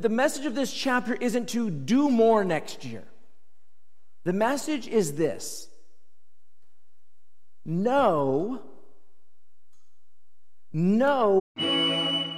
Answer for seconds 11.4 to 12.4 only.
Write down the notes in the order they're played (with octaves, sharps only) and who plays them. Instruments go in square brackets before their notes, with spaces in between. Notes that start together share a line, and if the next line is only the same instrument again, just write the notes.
[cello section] E3 C#4 [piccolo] F#7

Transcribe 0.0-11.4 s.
the message of this chapter isn't to do more next year. The message is this know, know